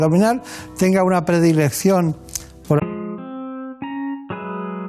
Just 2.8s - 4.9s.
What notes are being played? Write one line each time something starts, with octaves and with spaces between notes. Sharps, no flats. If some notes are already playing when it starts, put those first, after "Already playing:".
F3 G#3
C4
C#4 A#5
F#3 G#3 G#4 B4 E5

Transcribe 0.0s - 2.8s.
abdominal, tenga una predilección por